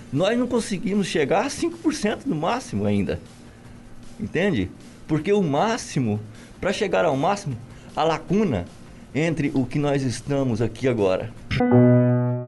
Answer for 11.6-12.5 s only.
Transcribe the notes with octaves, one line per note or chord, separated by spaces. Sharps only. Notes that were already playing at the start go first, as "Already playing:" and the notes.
Already playing: B3
B2